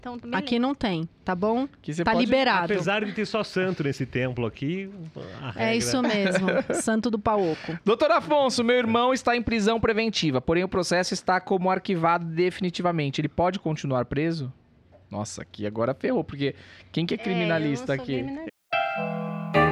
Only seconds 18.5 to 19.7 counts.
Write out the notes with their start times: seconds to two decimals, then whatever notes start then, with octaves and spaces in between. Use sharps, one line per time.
18.73 E5 F5 G5
18.97 E3 G#3
19.54 D#2 G4 G#4 D5